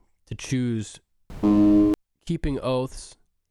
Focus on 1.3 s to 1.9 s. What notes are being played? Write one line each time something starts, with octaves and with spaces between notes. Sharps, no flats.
G#2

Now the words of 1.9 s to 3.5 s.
keeping oaths